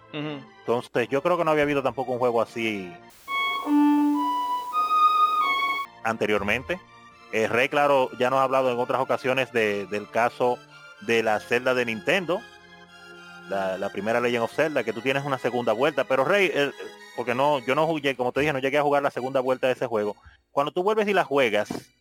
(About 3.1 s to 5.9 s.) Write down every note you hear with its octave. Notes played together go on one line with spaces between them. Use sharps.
C#6
D4
B5
D#6
C#6